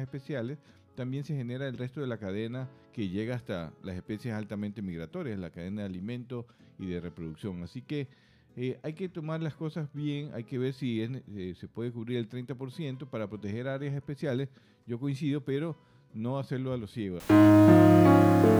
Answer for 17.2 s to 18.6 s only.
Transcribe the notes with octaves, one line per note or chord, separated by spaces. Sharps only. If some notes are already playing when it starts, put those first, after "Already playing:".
G#2
F3
C#4
A3